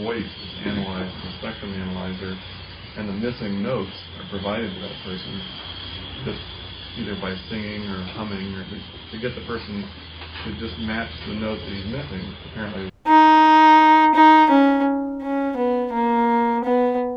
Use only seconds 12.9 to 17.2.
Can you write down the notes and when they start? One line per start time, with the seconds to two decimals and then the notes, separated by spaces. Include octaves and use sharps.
13.08 D#4
14.15 D#4
14.50 C#4
15.22 C#4
15.57 B3
15.93 A#3
16.64 B3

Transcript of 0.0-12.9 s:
voice is analyzed, the spectrum analyzer, and the missing notes are provided to that person, just either by singing or humming, or to, get the person to just match the note that he's missing. Apparently,